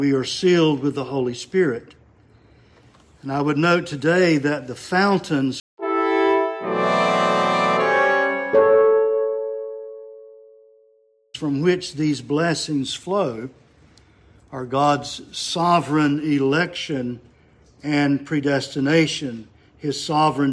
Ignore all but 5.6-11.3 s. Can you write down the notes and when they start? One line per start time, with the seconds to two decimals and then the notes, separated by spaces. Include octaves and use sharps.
5.81 E4 G4 A4
6.63 B2 E3 F#3 A3 C4 D5
7.78 G3 C#4 C5 C#5
8.53 A4 C#5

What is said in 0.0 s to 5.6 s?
we are sealed with the Holy Spirit. And I would note today that the fountains